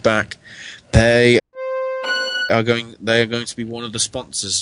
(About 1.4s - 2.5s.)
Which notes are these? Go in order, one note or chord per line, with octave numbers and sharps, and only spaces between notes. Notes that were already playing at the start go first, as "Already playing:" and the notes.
C5
F#6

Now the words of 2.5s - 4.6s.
are going. They are going to be one of the sponsors